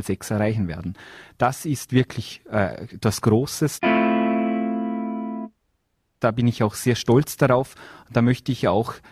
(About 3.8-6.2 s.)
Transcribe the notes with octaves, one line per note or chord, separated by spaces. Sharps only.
A3 C4 E4 F4